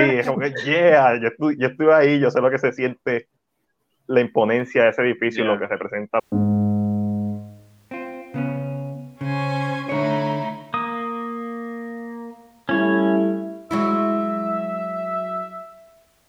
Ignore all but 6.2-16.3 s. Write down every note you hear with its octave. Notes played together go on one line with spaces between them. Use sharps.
G#2
C4 F4
C#3 B3 C#4
C#3 C#4 C5 G#5
D3 A3 D#4 E4 C#5
A#3 D#6
G3 A3 C#4 E4 C#5 G#5
F#3 G#3 E4 E5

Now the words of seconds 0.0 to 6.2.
es como que, yeah, yo, yo estuve ahí, yo sé lo que se siente la imponencia de ese edificio, lo que representa